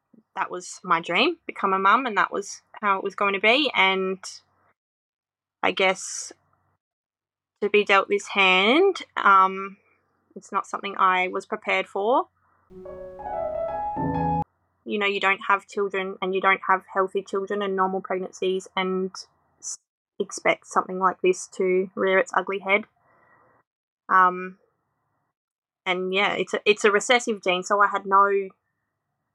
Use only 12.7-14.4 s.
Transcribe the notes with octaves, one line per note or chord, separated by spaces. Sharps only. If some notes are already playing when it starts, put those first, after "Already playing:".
Already playing: F#3
C#5
G#5
F#5
E5
D#5
E5
G#5
E2 C#3 E3 B3 A5
G#5